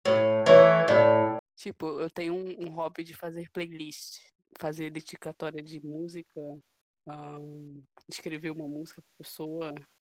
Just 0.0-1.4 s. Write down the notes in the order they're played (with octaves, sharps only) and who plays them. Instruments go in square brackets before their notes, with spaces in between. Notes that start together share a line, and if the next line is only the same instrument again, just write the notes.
[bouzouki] A2
[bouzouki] E3 A3 [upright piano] C#5
[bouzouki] A2 [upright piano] D5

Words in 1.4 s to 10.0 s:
tipo, eu tenho um, um hobby de fazer playlist, fazer dedicatória de música, um, escrever uma música pra pessoa,